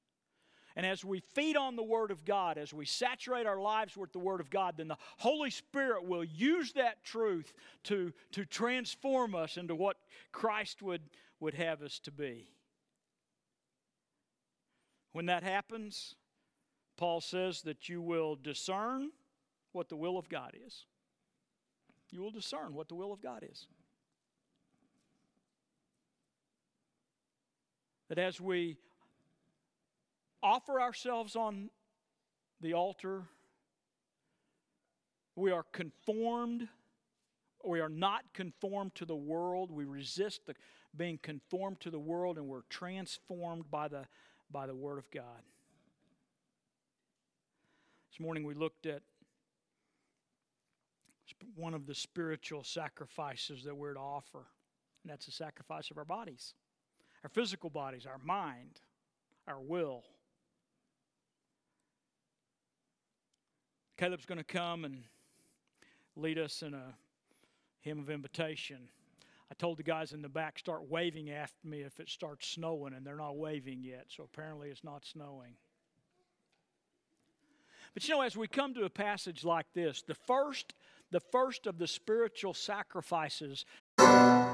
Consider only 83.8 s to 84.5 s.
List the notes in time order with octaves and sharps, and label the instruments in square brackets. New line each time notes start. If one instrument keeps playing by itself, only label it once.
[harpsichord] B2 B3 D4 A4 C5